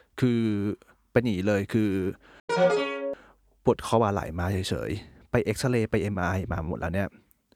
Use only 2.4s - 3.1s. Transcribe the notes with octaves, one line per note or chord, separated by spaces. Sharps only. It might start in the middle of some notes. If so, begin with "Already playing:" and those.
A#4
F3
A#3
G#4
C#4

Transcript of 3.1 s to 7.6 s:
ปวดคอบ่าไหล่มาเฉยๆ ไปเอ็กซเรย์ไปเอ็มไอมาหมดแล้วเนี่ย